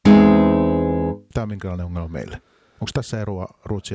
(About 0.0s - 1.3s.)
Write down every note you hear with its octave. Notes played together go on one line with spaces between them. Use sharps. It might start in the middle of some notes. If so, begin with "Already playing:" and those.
E2 G#3 C4 D#4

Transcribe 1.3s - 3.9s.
tämä minkälainen ongelma meille? Onko tässä eroa Ruotsin